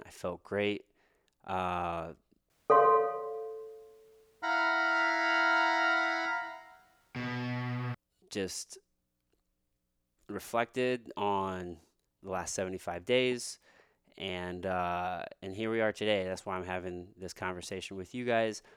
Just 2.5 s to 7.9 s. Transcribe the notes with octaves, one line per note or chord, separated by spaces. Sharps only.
A4 C#5 F5 C6
E4 F5 F#5 A#5 B5 F6
B2